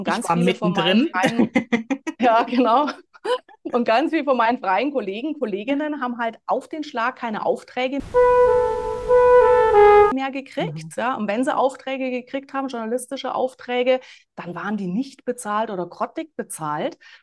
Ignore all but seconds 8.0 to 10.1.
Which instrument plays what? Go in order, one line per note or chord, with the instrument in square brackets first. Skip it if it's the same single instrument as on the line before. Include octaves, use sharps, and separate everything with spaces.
[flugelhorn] B4
A4
B4
A4
G#4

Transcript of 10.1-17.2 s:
mehr gekriegt. Mhm. Ja? Und wenn sie Aufträge gekriegt haben, journalistische Aufträge, dann waren die nicht bezahlt oder grottig bezahlt.